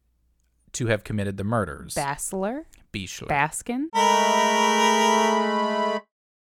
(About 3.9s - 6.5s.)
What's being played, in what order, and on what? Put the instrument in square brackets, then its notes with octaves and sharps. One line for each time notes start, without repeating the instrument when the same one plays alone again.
[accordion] G#3 A3 B5 [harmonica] A#4